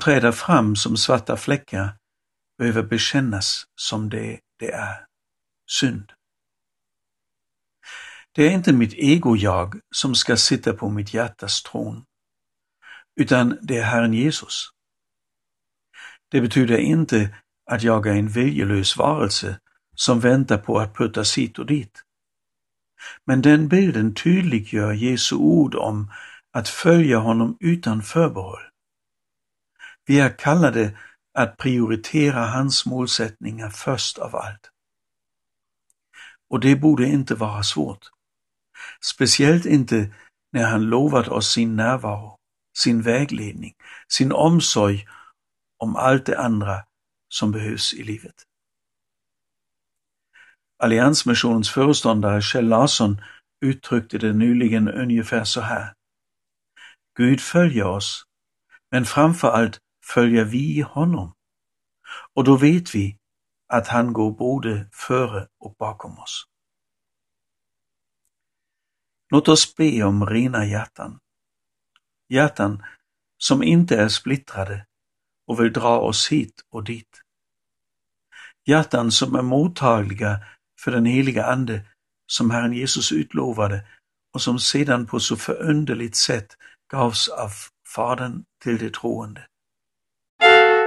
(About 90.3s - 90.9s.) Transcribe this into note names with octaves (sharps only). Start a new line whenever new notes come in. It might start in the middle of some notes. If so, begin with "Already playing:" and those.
F#4 A4 F5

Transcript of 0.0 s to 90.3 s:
träder fram som svarta fläckar behöver bekännas som det det är, synd. Det är inte mitt ego-jag som ska sitta på mitt hjärtas tron, utan det är Herren Jesus. Det betyder inte att jag är en viljelös varelse som väntar på att puttas hit och dit. Men den bilden tydliggör Jesu ord om att följa honom utan förbehåll. Vi är kallade att prioritera hans målsättningar först av allt. Och det borde inte vara svårt. Speciellt inte när han lovat oss sin närvaro, sin vägledning, sin omsorg om allt det andra som behövs i livet. Alliansmissionens föreståndare Kjell Larsson uttryckte det nyligen ungefär så här. Gud följer oss, men framför allt följer vi honom. Och då vet vi att han går både före och bakom oss. Låt oss be om rena hjärtan. Hjärtan som inte är splittrade och vill dra oss hit och dit. Hjärtan som är mottagliga för den heliga Ande som Herren Jesus utlovade och som sedan på så förunderligt sätt gavs av Fadern till de troende.